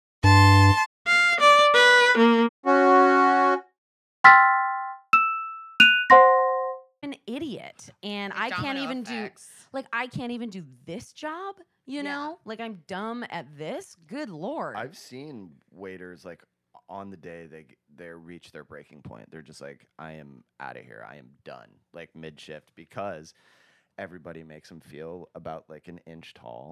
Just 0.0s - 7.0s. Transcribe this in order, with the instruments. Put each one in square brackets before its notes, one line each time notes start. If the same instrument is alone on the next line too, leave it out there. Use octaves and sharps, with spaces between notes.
[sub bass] G2 [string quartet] A5 C6
[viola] F5
D5
B4
A#3
[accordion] C#4 F#4
[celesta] G5 C6 E6 F6 A6 B6
E6 E7
F#6 D#7 F7
C5 F#5 C6 A#6